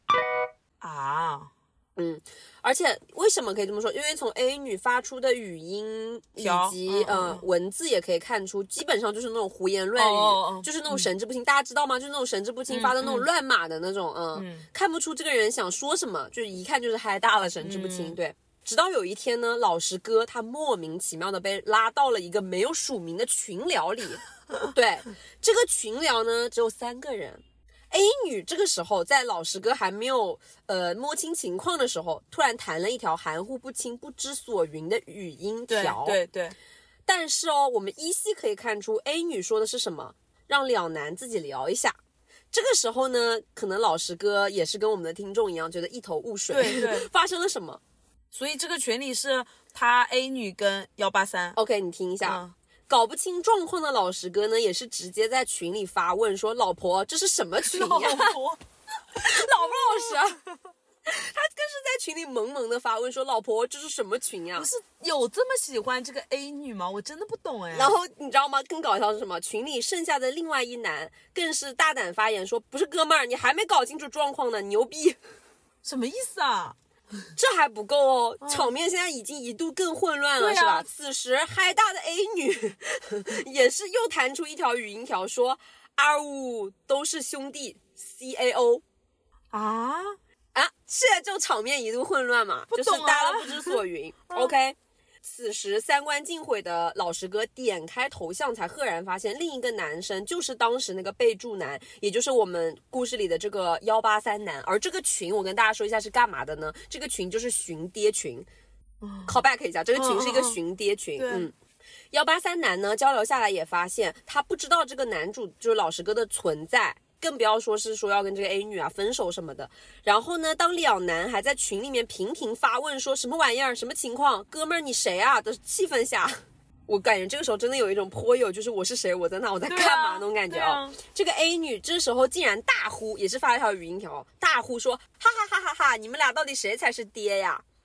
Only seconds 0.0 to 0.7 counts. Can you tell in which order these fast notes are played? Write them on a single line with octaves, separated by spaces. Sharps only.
D6 B4 D#5 F#5